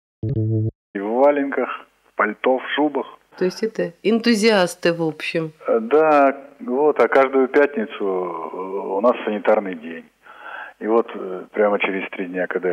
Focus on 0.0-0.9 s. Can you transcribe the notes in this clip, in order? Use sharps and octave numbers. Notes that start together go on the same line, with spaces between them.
A2
C#3
A2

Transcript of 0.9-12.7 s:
в валенках, пальто, в шубах. То есть это энтузиасты, в общем. Э, да, вот, а каждую пятницу э, у нас санитарный день. И вот э, прямо через три дня, когда